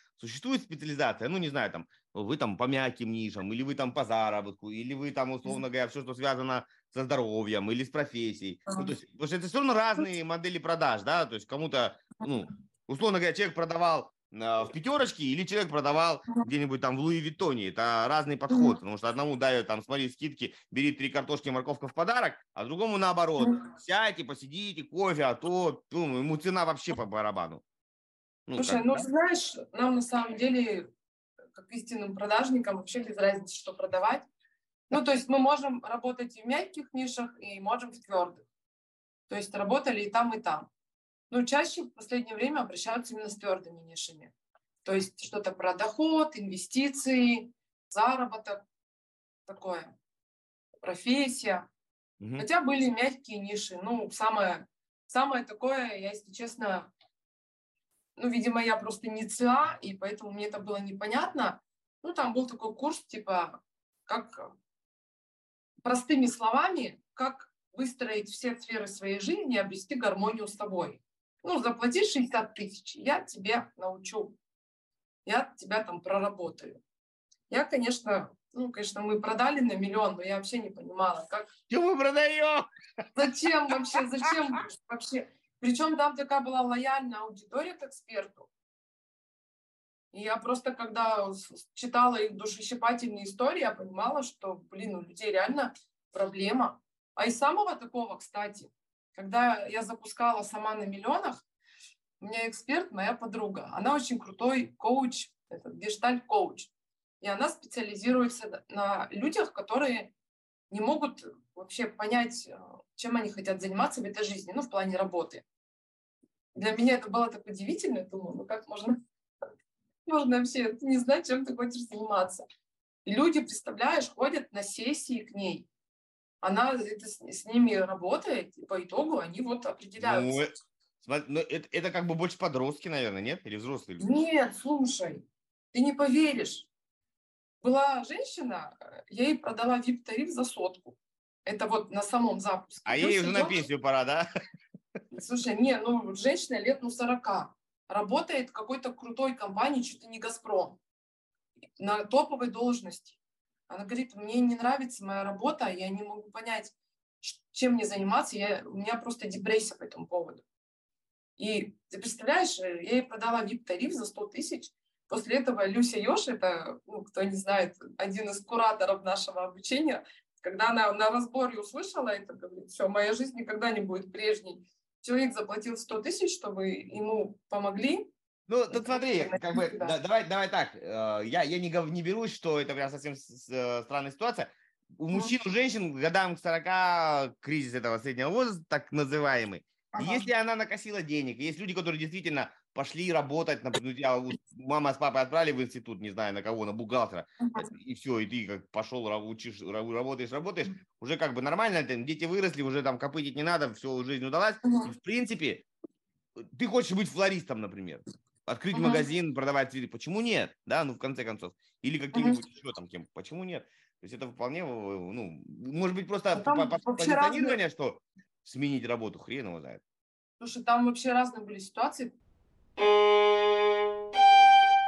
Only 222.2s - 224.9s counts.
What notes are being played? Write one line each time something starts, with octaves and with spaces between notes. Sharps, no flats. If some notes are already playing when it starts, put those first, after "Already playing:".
G#3
G5